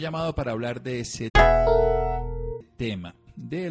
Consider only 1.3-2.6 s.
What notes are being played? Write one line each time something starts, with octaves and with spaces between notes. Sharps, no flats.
E1 B2 G#4 E5 F#5
A4 A#4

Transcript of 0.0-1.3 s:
he llamado para hablar de ese